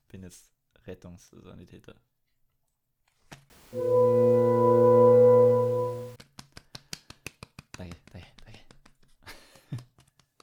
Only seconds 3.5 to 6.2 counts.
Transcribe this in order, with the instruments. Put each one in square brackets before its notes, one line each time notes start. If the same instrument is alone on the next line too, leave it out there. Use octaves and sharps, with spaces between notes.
[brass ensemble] A#2 B4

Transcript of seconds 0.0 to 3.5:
bin jetzt Rettungssanitäter.